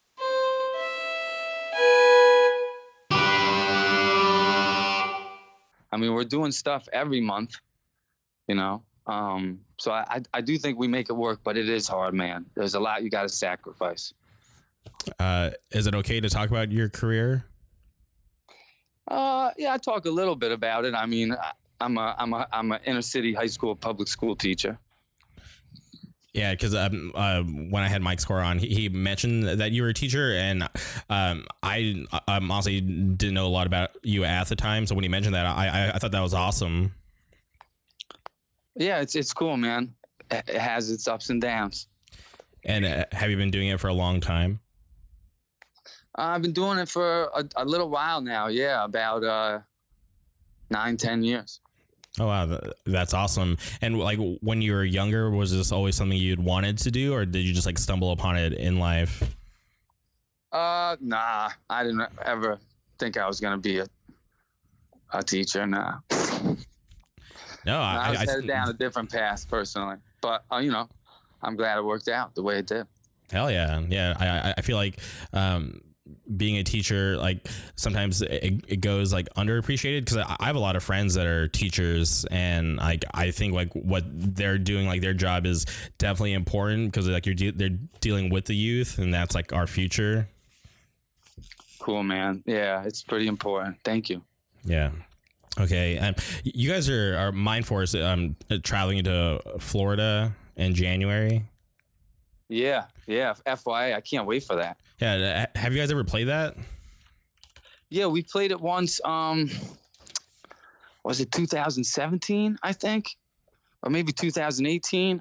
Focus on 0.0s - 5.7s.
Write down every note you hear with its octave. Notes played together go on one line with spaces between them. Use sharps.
C5
E5
B4 G#5
G4 B4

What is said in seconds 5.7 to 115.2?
I mean, we're doing stuff every month, you know. Um, so I, I do think we make it work, but it is hard, man. There's a lot you got to sacrifice. Uh, is it okay to talk about your career? Uh, yeah, I talk a little bit about it. I mean, I'm a I'm a I'm an inner city high school public school teacher. Yeah, because um, uh, when I had Mike Score on, he, he, mentioned that you were a teacher, and um, I um, honestly didn't know a lot about you at the time. So when he mentioned that, I, I, I thought that was awesome. Yeah, it's it's cool, man. It has its ups and downs. And uh, have you been doing it for a long time? Uh, I've been doing it for a, a little while now. Yeah, about uh, nine, ten years. Oh wow, that's awesome! And like when you were younger, was this always something you'd wanted to do, or did you just like stumble upon it in life? Uh, nah, I didn't ever think I was gonna be a a teacher. Nah. No, I, I was I, headed down a different path personally, but uh, you know, I'm glad it worked out the way it did. Hell yeah, yeah. I I feel like um, being a teacher like sometimes it, it goes like underappreciated because I, I have a lot of friends that are teachers and like I think like what they're doing like their job is definitely important because like you're de- they're dealing with the youth and that's like our future. Cool, man. Yeah, it's pretty important. Thank you. Yeah. Okay. Um, you guys are are Mindforce um traveling to Florida in January. Yeah, yeah. FYA, I can't wait for that. Yeah, have you guys ever played that? Yeah, we played it once. Um, was it 2017? I think, or maybe 2018.